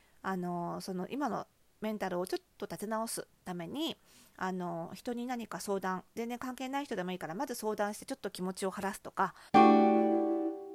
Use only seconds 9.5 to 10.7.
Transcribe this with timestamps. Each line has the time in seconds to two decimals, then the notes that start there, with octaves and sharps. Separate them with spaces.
9.54 A3 D4 E4 F#4 G4 G5